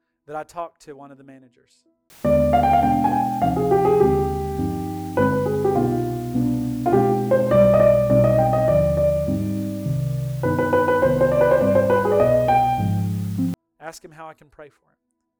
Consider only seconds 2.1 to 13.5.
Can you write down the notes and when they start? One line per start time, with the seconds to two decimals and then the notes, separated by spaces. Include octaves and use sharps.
2.24 D#2 D3 G#3 B3 D5
2.53 F5
2.63 G5
2.73 F5
2.82 B2 G#3 B3 D4 G5
3.04 G#5
3.12 G5
3.41 D2 C3 F3 C4 D#4 F5
3.56 G#4
3.71 G4
3.85 G#4
4.00 D#2 D3 G#3 C4 G4
4.58 G2 F3 C4 D#4
5.17 G1 G2 D3 G#3 C4 B4
5.46 G#4
5.64 G4
5.75 C2 B2 B3 D#4 F4
6.33 C2 B2 B3 D4
6.86 F4
6.92 B2 G#3 C4 D#4 G4
7.31 C5
7.51 B1 B2 G3 D5
7.74 D#5
7.80 D5
8.09 B1 B2 G3 C4 D#4 D5
8.24 D#5
8.38 G5
8.53 D#5
8.68 D#2 D3 F3 D5
8.97 D5
9.26 G#2 G3 C4 D#4
9.86 C2 C3 D#3
10.43 G2 D#3 B3 D#4 B4
10.59 B4
10.73 B4
10.88 B4
11.02 C2 C3 D#3 B3 C5
11.21 C5
11.32 D5
11.41 B4
11.51 C5
11.60 G#1 G#2 G3 C4 D5
11.75 C5
11.90 B4
12.05 G#4
12.12 D5
12.19 C2 B2 B3 D#5
12.48 G5
12.78 G#1 G#2 F3 G#3
13.38 F3 C4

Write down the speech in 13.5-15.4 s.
Ask him how I can pray for him.